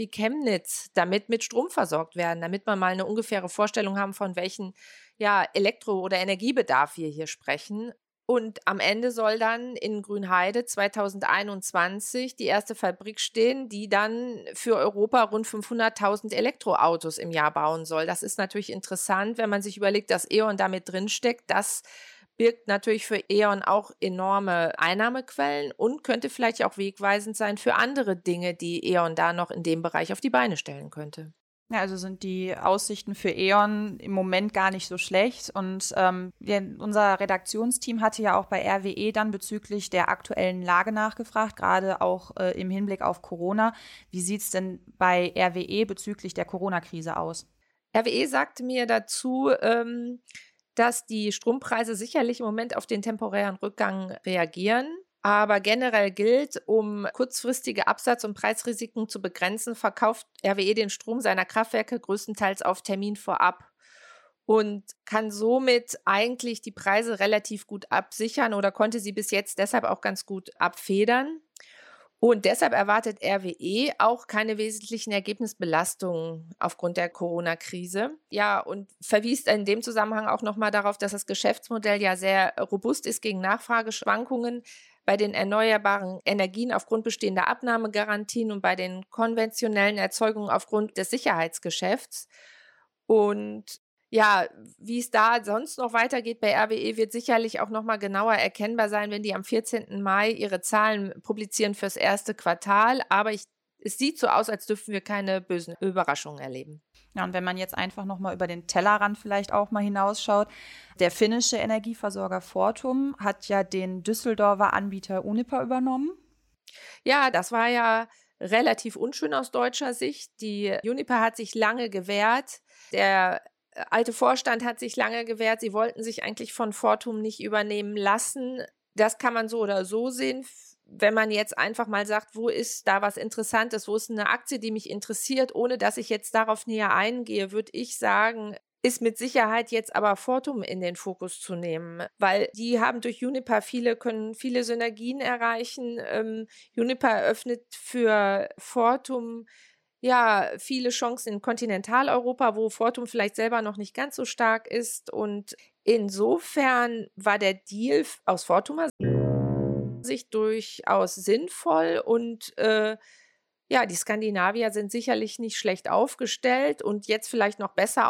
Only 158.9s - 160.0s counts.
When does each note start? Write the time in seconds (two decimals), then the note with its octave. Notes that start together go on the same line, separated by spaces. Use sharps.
159.01 C#2 B2 G3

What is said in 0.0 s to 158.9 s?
wie Chemnitz damit mit Strom versorgt werden, damit man mal eine ungefähre Vorstellung haben, von welchen ja, Elektro- oder Energiebedarf wir hier sprechen. Und am Ende soll dann in Grünheide 2021 die erste Fabrik stehen, die dann für Europa rund 500.000 Elektroautos im Jahr bauen soll. Das ist natürlich interessant, wenn man sich überlegt, dass E.ON damit drinsteckt. Das birgt natürlich für E.ON auch enorme Einnahmequellen und könnte vielleicht auch wegweisend sein für andere Dinge, die E.ON da noch in dem Bereich auf die Beine stellen könnte. Ja, also sind die Aussichten für E.ON im Moment gar nicht so schlecht. Und ähm, wir, unser Redaktionsteam hatte ja auch bei RWE dann bezüglich der aktuellen Lage nachgefragt, gerade auch äh, im Hinblick auf Corona. Wie sieht's denn bei RWE bezüglich der Corona-Krise aus? RWE sagte mir dazu, ähm, dass die Strompreise sicherlich im Moment auf den temporären Rückgang reagieren. Aber generell gilt, um kurzfristige Absatz- und Preisrisiken zu begrenzen, verkauft RWE den Strom seiner Kraftwerke größtenteils auf Termin vorab und kann somit eigentlich die Preise relativ gut absichern oder konnte sie bis jetzt deshalb auch ganz gut abfedern. Und deshalb erwartet RWE auch keine wesentlichen Ergebnisbelastungen aufgrund der Corona-Krise. Ja, und verwies in dem Zusammenhang auch nochmal darauf, dass das Geschäftsmodell ja sehr robust ist gegen Nachfrageschwankungen bei den erneuerbaren Energien aufgrund bestehender Abnahmegarantien und bei den konventionellen Erzeugungen aufgrund des Sicherheitsgeschäfts. Und ja, wie es da sonst noch weitergeht bei RWE, wird sicherlich auch nochmal genauer erkennbar sein, wenn die am 14. Mai ihre Zahlen publizieren fürs erste Quartal. Aber ich es sieht so aus, als dürften wir keine bösen Überraschungen erleben. Ja, und wenn man jetzt einfach nochmal über den Tellerrand vielleicht auch mal hinausschaut, der finnische Energieversorger Fortum hat ja den Düsseldorfer Anbieter Uniper übernommen. Ja, das war ja relativ unschön aus deutscher Sicht. Die Uniper hat sich lange gewehrt. Der alte Vorstand hat sich lange gewehrt. Sie wollten sich eigentlich von Fortum nicht übernehmen lassen. Das kann man so oder so sehen wenn man jetzt einfach mal sagt, wo ist da was Interessantes, wo ist eine Aktie, die mich interessiert, ohne dass ich jetzt darauf näher eingehe, würde ich sagen, ist mit Sicherheit jetzt aber Fortum in den Fokus zu nehmen, weil die haben durch Juniper viele, können viele Synergien erreichen. Ähm, Juniper eröffnet für Fortum ja, viele Chancen in Kontinentaleuropa, wo Fortum vielleicht selber noch nicht ganz so stark ist. Und insofern war der Deal aus Fortumer